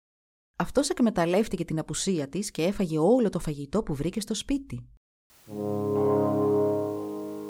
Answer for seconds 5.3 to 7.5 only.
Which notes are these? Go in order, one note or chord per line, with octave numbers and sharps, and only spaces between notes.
G#2 C#3
D#3 G#3 G5